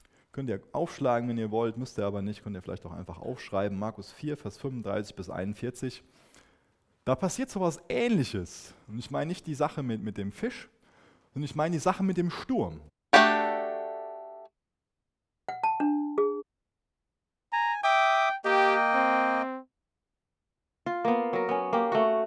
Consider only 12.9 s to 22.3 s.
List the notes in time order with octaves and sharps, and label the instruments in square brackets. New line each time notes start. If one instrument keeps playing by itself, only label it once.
[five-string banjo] A3 D4 F#4 G4 A4
[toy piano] F#5
A5
D4
G#4
[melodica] G#5 [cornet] A#5
[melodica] E5 D6 D#6 [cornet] G5
[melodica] A#3 D#5 G5 [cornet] G4
[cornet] C4
[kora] F4
A#3 B3
F#3 A#4
B3 C#4
A#3 G4
A3 F#4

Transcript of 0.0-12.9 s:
Könnt ihr aufschlagen, wenn ihr wollt, müsst ihr aber nicht, könnt ihr vielleicht auch einfach aufschreiben. Markus 4, Vers 35 bis 41. Da passiert so etwas Ähnliches. Und ich meine nicht die Sache mit, mit dem Fisch, sondern ich meine die Sache mit dem Sturm.